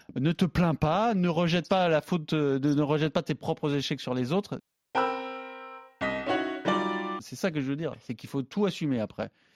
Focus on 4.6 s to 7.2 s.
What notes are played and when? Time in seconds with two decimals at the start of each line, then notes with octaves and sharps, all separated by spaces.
4.95 C4 A#4 G5 B5 E6
6.01 C2 D#5 B6
6.26 C#4 D#4 E4 F#4 C#5 F#5
6.65 F#3 G3 D#4 F4 D5